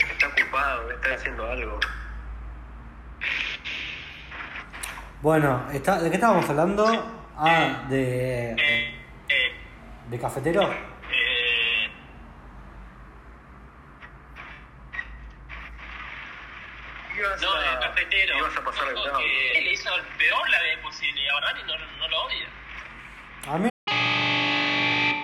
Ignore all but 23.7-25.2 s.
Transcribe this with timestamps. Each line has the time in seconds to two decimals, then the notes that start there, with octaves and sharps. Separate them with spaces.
23.88 D4 G#4